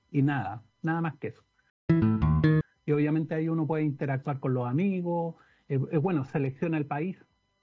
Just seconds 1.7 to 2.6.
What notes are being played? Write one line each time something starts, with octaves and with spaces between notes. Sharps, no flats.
E3
A2
D#2
D#3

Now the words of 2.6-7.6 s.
y obviamente ahí uno puede interactuar con los amigos, es bueno, selecciona el país